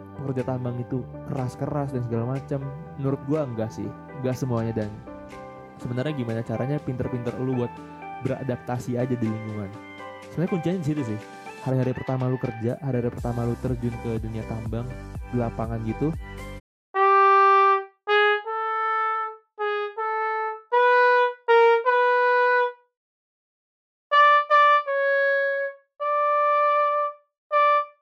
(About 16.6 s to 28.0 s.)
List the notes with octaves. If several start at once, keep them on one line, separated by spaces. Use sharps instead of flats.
G4
G#4
A4
G#4
A4
B4
A#4
B4
D5
D5
C#5
D5
D5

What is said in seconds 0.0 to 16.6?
pekerja tambang itu keras-keras dan segala macam menurut gua enggak sih. Enggak semuanya dan sebenarnya gimana caranya pinter-pinter lu buat beradaptasi aja di lingkungan. Sebenarnya kuncinya di situ sih hari-hari pertama lu kerja, hari-hari pertama lu terjun ke dunia tambang di lapangan gitu,